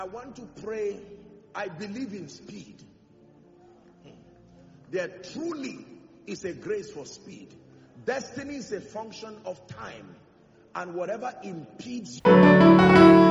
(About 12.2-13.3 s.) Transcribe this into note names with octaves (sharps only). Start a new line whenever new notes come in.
D3 F#3 A3 B4
D4
E4
F#4
F#4
E4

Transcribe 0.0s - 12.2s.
want to pray. I believe in speed. There truly is a grace for speed. Destiny is a function of time. And whatever impedes